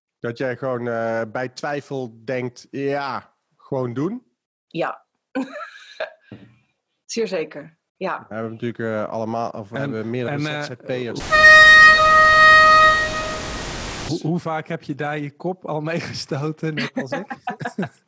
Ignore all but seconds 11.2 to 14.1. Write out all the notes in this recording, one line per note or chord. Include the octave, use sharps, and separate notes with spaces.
D#5
D#5